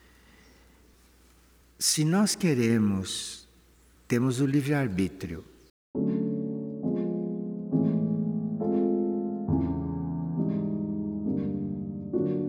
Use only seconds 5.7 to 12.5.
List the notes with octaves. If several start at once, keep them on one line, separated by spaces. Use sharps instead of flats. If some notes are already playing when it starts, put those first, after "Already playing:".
D3 F#3 A3 C#4
F3 G#3 B3
A2 E3 G#3 B3
G#3 C4 F4 A4
E2 C#3 E3
G#2 E3 G3
G2 D3 G3 A#3
D3 F#3 A#3 D4 F#4